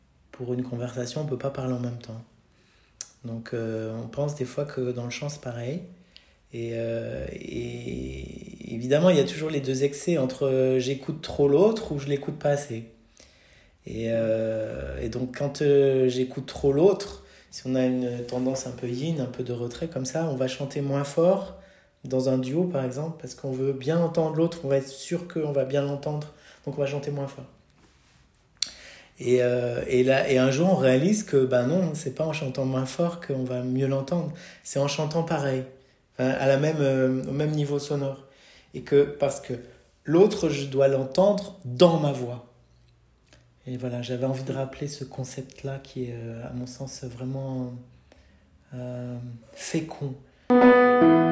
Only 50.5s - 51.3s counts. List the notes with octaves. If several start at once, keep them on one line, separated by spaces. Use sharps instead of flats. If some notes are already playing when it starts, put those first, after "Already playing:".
Already playing: B3
B3
E3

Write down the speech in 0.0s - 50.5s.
pour une conversation, on ne peut pas parler en même temps. Donc euh, on pense des fois que dans le chant, c'est pareil. Et, euh, et, évidemment, il y a toujours les deux excès entre euh, j'écoute trop l'autre ou je l'écoute pas assez. Et, euh, et donc, quand j'écoute trop l'autre, si on a une tendance un peu yin, un peu de retrait comme ça, on va chanter moins fort dans un duo par exemple, parce qu'on veut bien entendre l'autre, on va être sûr qu'on va bien l'entendre, donc on va chanter moins fort. Et, et, là, et un jour, on réalise que ben non, c'est pas en chantant moins fort qu'on va mieux l'entendre, c'est en chantant pareil à la même, euh, au même niveau sonore. Et que parce que l'autre, je dois l'entendre dans ma voix. Et voilà, j'avais envie de rappeler ce concept-là qui est, euh, à mon sens, vraiment euh, fécond.